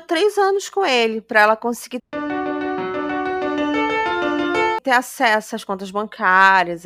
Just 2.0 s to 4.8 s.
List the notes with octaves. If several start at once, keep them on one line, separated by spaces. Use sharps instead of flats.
D4
F#4
D4
F#4
F#3
D4
F#4
F#4
D4
D4
A4
A4
F4
D4
F4
A4